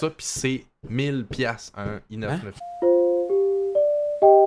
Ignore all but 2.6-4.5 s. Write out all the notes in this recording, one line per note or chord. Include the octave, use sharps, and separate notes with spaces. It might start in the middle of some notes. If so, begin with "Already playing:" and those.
Already playing: F5
F4 C5
G4
D5
G4 D#5 G5